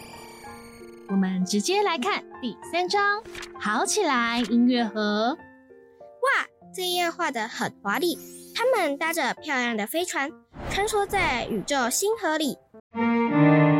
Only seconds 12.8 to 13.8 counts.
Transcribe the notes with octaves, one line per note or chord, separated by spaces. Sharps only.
A#3 A#4
D3 D#3 D4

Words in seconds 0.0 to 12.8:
我们直接来看第三章，好起来音乐盒。哇，这页画的很华丽。他们搭着漂亮的飞船，穿梭在宇宙星河里，